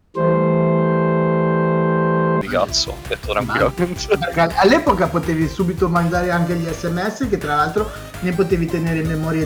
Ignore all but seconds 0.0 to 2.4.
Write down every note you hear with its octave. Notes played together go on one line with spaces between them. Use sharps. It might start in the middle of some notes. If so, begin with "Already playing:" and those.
E3 G3 A3 C5